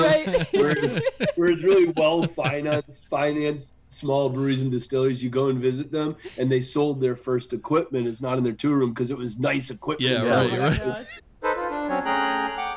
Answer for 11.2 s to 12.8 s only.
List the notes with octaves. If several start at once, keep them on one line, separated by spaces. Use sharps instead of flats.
D#4 A4 B4 C5
F4
D4
F#3 C4 C#4 C#5
A3 C#4 G#4 G5 A#5 F#6
F#5 G5 D6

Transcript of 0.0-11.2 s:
Right. Whereas, whereas really well financed, financed small breweries and distilleries, you go and visit them, and they sold their first equipment. It's not in their tour room because it was nice equipment. Yeah, So right, right.